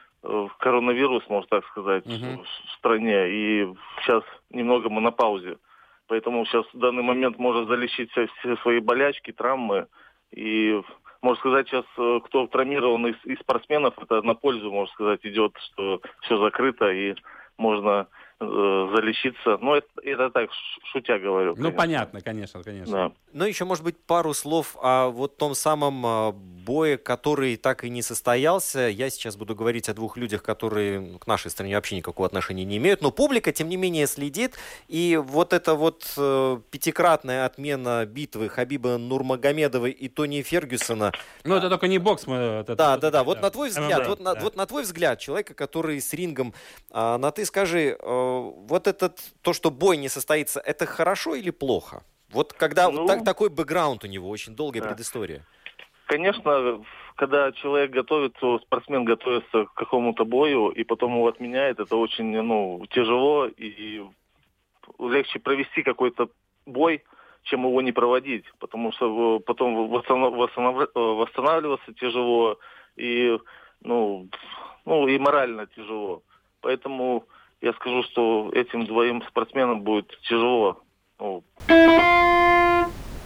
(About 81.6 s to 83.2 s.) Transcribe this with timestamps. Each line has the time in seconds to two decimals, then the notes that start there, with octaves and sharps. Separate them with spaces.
81.70 E4
81.88 E4
81.99 F4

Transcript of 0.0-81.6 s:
э, коронавирус, можно так сказать, Мгм. в стране. И сейчас немного мы на паузе. Поэтому сейчас в данный момент можно залечить все, свои болячки, травмы. И, можно сказать, сейчас э, кто травмирован из, из спортсменов, это на пользу, можно сказать, идет, что все закрыто и можно залечиться. Ну, это, это так, шутя говорю. Ну, конечно. понятно, конечно, конечно. Да. Ну, еще, может быть, пару слов о вот том самом а, бое, который так и не состоялся. Я сейчас буду говорить о двух людях, которые к нашей стране вообще никакого отношения не имеют, но публика, тем не менее, следит. И вот эта вот э, пятикратная отмена битвы Хабиба Нурмагомедова и Тони Фергюсона. Ну, это только не бокс. Мы, это- Да, да, да. Вот на твой ММА, взгляд, вот, на, да. вот на твой взгляд, человека, который с рингом, а, на ты скажи, э, вот этот то, что бой не состоится, это хорошо или плохо? Вот когда Ну, так- такой бэкграунд у него, очень долгая да. предыстория. Конечно, когда человек готовится, спортсмен готовится к какому-то бою, и потом его отменяет, это очень ну, тяжело, и легче провести какой-то бой, чем его не проводить, потому что э, потом э, восстанавливаться тяжело, и, ну, ну, и морально тяжело. Поэтому я скажу, что этим двоим спортсменам будет тяжело. Ну,